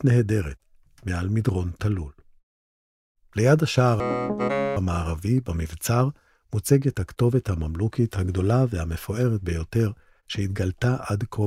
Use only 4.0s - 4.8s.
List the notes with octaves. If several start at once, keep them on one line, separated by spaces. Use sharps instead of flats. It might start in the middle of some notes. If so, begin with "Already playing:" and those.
Already playing: B2 G#3 E4
C#4
G#3
B2
C#3 C#4